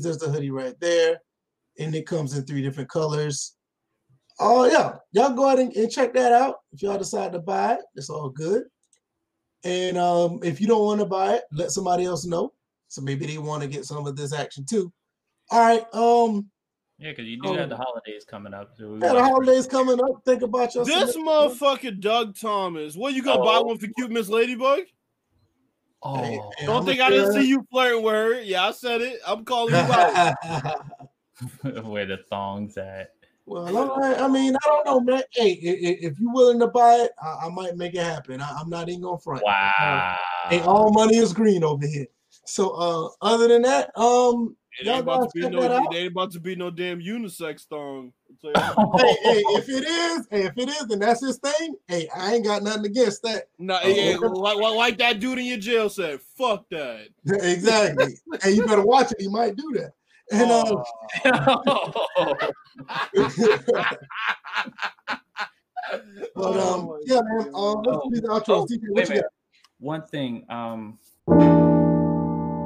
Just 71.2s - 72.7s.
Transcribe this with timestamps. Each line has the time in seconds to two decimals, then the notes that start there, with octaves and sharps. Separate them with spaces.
71.28 E2 E3 A#3 D4